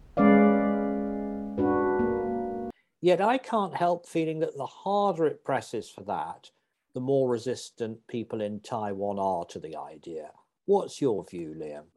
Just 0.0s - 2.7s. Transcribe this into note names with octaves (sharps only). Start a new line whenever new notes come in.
G#3 C#4 B4 D5 F5
D4 F#4 B4
A#3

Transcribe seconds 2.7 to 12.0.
Yet I can't help feeling that the harder it presses for that, the more resistant people in Taiwan are to the idea. What's your view, Liam?